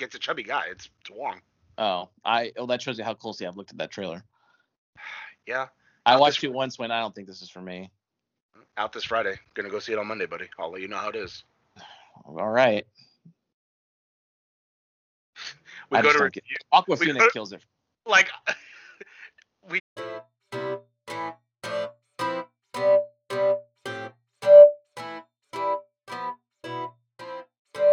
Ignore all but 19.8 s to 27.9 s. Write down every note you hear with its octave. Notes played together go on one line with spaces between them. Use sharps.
A2 F3 A3 E4
C3 G3 B3 E4
A2 E3 A3
A2 F3 A3 D4
F3 C4 E4 B4
C3 G3 B3
C3 G3 B3
A2 F3 C4 G4
D3 G3 D4
E3 A3 E4
E3 G3 B3 E4
F3 B3 E4 G4
B2 B3 E4
F3 C4 E4
D3 G3 C4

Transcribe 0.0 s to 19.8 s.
it's a chubby guy. It's, it's Wong. Oh, I. Oh, that shows you how closely I've looked at that trailer. Yeah, I watched this- it once when I don't think this is for me. out this Friday. Gonna go see it on Monday, buddy. I'll let you know how it is. All right. We I go to review, Aqua We Phoenix could- kills it. like we